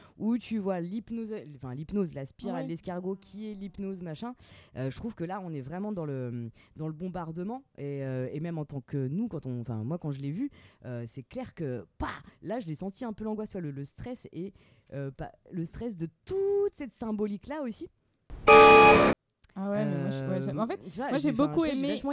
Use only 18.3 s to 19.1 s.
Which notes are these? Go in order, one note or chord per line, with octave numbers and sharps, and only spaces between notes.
C#2 A4 D5 G#5 D#6